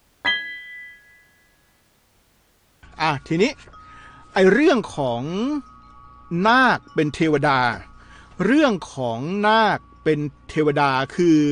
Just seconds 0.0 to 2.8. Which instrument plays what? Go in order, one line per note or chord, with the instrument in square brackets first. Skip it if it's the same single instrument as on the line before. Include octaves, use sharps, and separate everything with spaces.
[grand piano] G#6 B6 G7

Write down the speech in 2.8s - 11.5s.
อะทีนี้ไอเรื่องของนาคเป็นเทวดาเรื่องของนาคเป็นเทวดาคือ